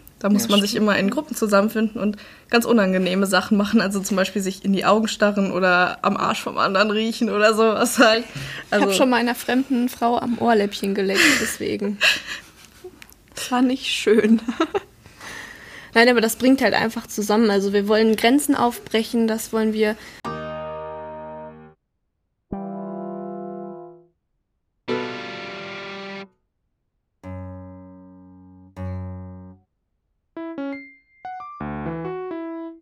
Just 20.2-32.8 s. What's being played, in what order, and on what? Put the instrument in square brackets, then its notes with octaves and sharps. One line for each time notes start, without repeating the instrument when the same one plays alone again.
[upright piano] D#2 D6 [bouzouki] D#4
[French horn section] E3 F4 [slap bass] G3
[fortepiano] B2 A4 B4 [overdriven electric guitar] G3 F4
[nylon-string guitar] F#2
F#2
[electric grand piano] E4
C#4
C7
F#5
D6
D2
E3
F#4
E4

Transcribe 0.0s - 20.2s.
Da muss ja, man sich immer in Gruppen zusammenfinden und ganz unangenehme Sachen machen. Also zum Beispiel sich in die Augen starren oder am Arsch vom anderen riechen oder sowas halt. Also ich habe schon mal einer fremden Frau am Ohrläppchen geleckt, deswegen. das war nicht schön. Nein, aber das bringt halt einfach zusammen. Also wir wollen Grenzen aufbrechen, das wollen wir.